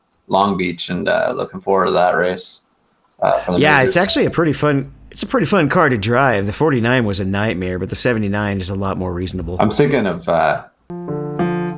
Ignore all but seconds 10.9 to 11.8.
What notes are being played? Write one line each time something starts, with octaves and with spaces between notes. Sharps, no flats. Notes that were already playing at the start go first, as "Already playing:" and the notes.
Already playing: F3
D3
F3